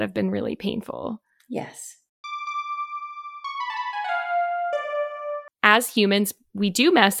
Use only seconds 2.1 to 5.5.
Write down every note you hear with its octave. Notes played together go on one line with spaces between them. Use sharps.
D6
D6
C#6
B5
A5
B5
G#5
F#5
F5
D5